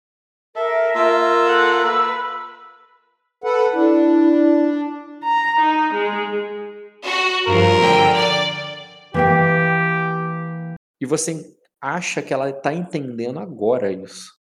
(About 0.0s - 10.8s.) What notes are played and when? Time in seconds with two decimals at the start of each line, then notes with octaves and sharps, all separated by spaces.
0.56 A4 A#4 E5
0.95 A#3 F4 E6
1.46 A4 F#5
1.82 B4 E6
3.44 A4 B4 F#5
3.73 D4 E4
5.24 A#5
5.60 D#4
5.94 G#3
7.03 F#4
7.46 G2 F3 A#4
7.79 D3 G5
8.15 D5
9.14 E3 A#3 G4 G5